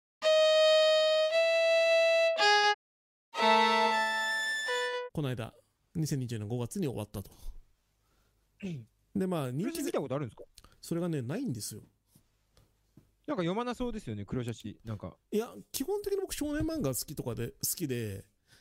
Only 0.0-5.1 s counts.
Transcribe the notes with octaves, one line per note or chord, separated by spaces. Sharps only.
D#5
E5
G#4
A3 A#4 E5 A5
A6
B4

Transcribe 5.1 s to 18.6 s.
この間 2020年5月に終わったと。でまあ人気見たことあるんですか？それがねないんですよ。なんか読まなそうですよね、黒シャチ。なんか。いや基本的に僕少年漫画好きとかで好きで